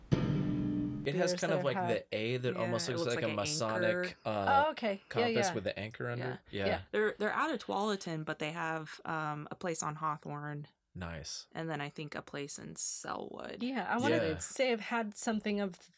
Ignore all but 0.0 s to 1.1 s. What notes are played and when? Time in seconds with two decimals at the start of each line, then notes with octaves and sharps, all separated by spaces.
0.11 B1 D3 G3 G#3